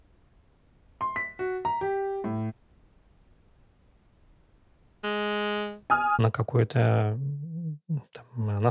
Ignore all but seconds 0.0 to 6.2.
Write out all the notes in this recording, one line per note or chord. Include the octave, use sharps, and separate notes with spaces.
C6
B6
F#4
A#5
G4
A2
G#3
G#5 D#6 F6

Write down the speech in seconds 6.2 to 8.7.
на какой-то на